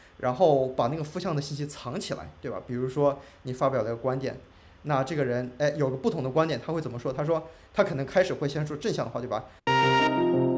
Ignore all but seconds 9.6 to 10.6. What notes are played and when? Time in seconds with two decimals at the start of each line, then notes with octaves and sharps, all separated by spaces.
9.67 C3 A#4
9.83 C3
9.99 D#4
10.17 F3
10.33 C3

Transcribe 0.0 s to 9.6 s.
然后把那个负向的信息藏起来，对吧？比如说你发表了一个观点，那这个人哎有个不同的观点，他会怎么说？他说他可能开始会先说正向的话，对吧